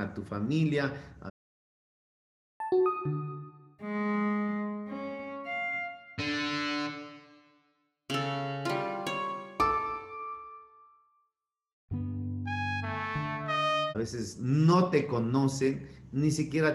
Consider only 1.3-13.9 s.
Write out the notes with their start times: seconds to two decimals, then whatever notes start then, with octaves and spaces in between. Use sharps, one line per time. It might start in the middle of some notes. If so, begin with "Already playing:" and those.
2.60 A5
2.72 F#4
2.86 D#6
3.05 D3
3.82 G#3
4.88 C#4
5.46 F5
6.20 D3
8.10 C#3 A4
8.65 G3 F4
9.07 C#5
9.60 A4 D6
11.91 G2 D3 B3
12.47 G#5
12.83 A3
13.15 D3
13.48 D#5